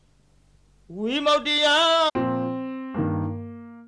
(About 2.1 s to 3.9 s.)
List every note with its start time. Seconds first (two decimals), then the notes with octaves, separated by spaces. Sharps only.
2.15 A#2 F3 C4
2.94 G2 D#3 A#3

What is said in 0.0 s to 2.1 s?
ဝိမု ക്തി ယ